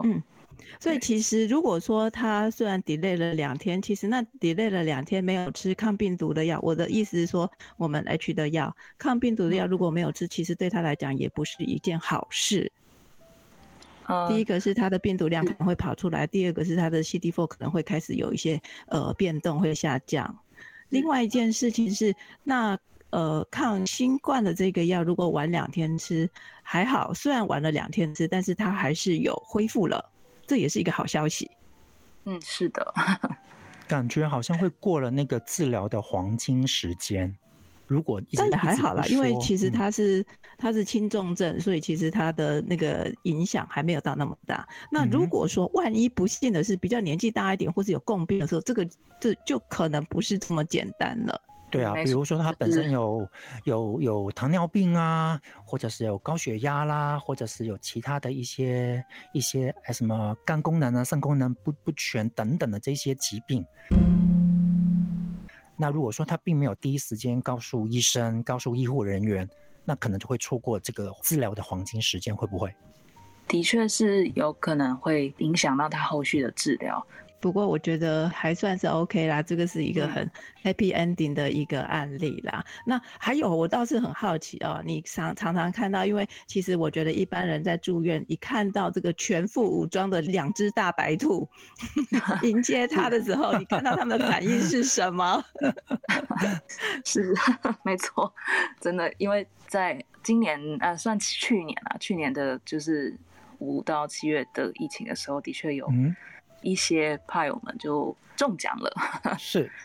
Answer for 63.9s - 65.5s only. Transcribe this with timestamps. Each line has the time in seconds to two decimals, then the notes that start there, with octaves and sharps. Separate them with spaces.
63.91 F3 G#3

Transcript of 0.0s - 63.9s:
嗯，所以其实如果说他虽然 delay 了两天，其实那 delay 了两天没有吃抗病毒的药，我的意思是说，我们 H 的药，抗病毒的药如果没有吃，其实对他来讲也不是一件好事。第一个是他的病毒量可能会跑出来，第二个是他的 CD4 可能会开始有一些呃变动，会下降。另外一件事情是那。呃，抗新冠的这个药，如果晚两天吃还好，虽然晚了两天吃，但是它还是有恢复了，这也是一个好消息。嗯，是的，感觉好像会过了那个治疗的黄金时间。如果但是还好啦，因为其实它是它是轻重症，所以其实它的那个影响还没有到那么大。那如果说万一不幸的是比较年纪大一点，或是有共病的时候，这个这就可能不是这么简单了。对啊，比如说他本身有有有糖尿病啊，或者是有高血压啦，或者是有其他的一些一些什么肝功能啊、肾功能不不全等等的这些疾病，